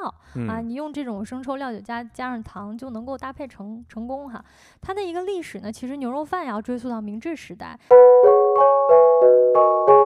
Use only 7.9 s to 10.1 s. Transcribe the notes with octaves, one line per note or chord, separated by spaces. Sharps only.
B4 F#5 B5
G#4 C#5 F#5 C#6
C#5 G#5 C#6
B4 E5 G#5 C#6
F#4 B4 D#5
F#4 A#4 D#5 G#5 C#6
G#4 C#5 G#5 C#6